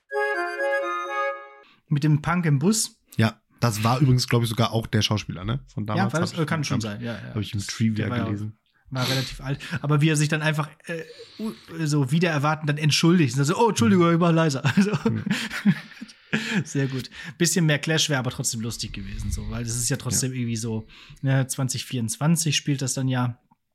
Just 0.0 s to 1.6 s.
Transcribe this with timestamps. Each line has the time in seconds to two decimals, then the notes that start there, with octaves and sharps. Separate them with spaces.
0.11 G#4 C#5 G#6
0.34 F4 G6
0.46 G6
0.58 G#4 C#5 G#6
0.70 G#6
0.81 F4 D#6
1.05 G#4 C#5